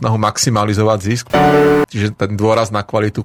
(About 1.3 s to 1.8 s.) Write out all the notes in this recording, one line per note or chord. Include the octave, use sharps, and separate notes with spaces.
F#2 D3 D5 F#5
A4 D5